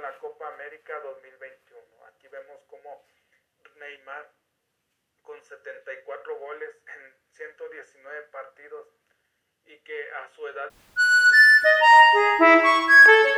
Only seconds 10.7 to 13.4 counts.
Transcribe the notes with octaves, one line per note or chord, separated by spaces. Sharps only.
F#6
A6
D#5
A#5
G#4
E4
C#6
G#6
A4
C#5